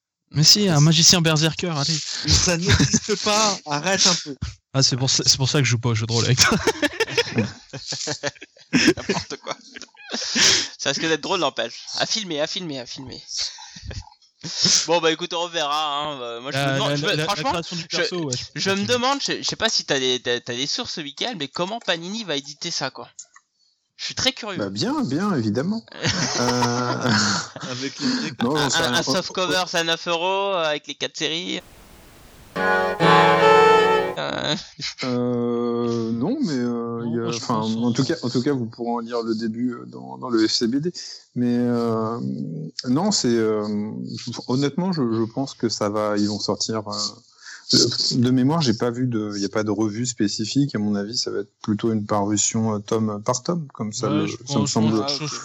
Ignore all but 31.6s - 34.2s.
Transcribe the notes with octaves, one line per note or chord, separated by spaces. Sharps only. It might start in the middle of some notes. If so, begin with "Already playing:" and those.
F#2 G#3
F#2 B2 E3 A4
A4